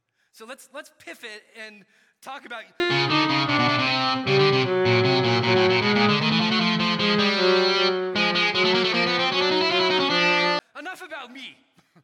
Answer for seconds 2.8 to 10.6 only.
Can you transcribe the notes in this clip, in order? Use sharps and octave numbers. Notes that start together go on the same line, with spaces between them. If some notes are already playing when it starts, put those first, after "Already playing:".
Already playing: F4
C#3
D3 D#4
C#3
C3 D4
B2
C3
C3
C4
C#3 G3
D3
C3
F#3
A#2
C3
A#2
A#2 F#3
A2
A#2
B2 G#3
A#2
D3
D#3 A3
E3
F3
F#3
F3
F3
F3 G#3
G3
F#3
F#3
F3 G#3
G#3
F#3 G#3
A3
A#3
A3
F3 A#3
B3
C4
F#3 C#4
D4
D#4
E4
F#3 F4
E4
D#4
C#4
F3 D4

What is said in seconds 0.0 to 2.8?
so let's, let's pivot and talk about,